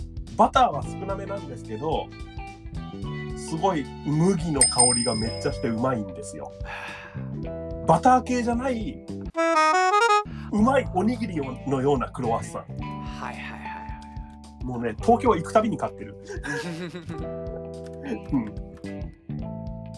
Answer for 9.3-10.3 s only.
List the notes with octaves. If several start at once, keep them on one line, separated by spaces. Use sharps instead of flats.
E4
D#4
F#4
G#4
A#4
G#4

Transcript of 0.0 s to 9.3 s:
バターは少なめなんですけどすごい麦の香りがめっちゃしてうまいんですよ。バター系じゃない